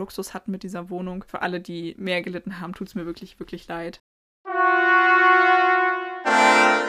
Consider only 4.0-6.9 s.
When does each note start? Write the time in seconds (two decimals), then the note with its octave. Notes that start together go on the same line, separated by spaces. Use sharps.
4.48 F4 F#4
6.26 A3 C4 D4 F4 A#4 G5